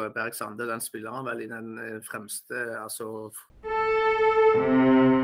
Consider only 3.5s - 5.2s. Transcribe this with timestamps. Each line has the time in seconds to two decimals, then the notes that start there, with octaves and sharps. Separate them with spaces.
3.67 A4
4.57 C3